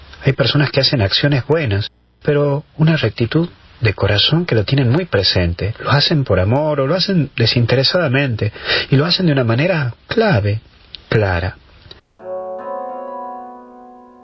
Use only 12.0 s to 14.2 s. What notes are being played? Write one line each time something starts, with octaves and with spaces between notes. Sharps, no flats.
A2 F#3
B3 C4 C#5 D#5
F4 F#4 C#5
B5